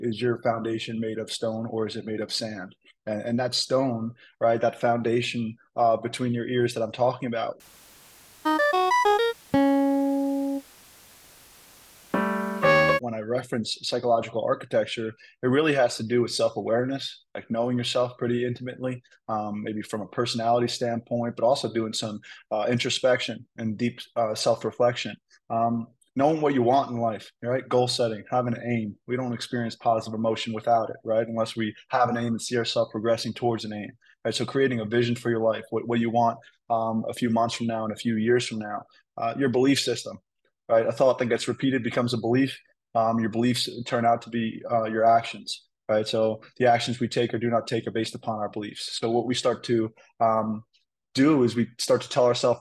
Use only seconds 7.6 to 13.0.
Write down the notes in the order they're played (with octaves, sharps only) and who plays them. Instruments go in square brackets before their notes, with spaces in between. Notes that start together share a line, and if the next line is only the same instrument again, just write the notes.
[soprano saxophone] D#4
D5
F#4
B5
G#4
A#4
[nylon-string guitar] C#4
[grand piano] G3 A3
[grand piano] D#2 G4 [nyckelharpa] C#5